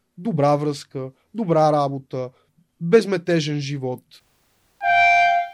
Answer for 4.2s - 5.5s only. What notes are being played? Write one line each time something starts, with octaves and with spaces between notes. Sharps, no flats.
F5 G5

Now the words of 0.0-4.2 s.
Добра връзка, добра работа, безметежен живот.